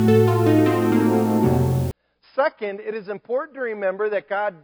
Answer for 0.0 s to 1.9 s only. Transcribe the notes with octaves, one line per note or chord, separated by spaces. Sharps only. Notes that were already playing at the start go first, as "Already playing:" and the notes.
Already playing: A2 A3 F#4
A4
F4
D#4
C4
A#3
F2 C3 F#3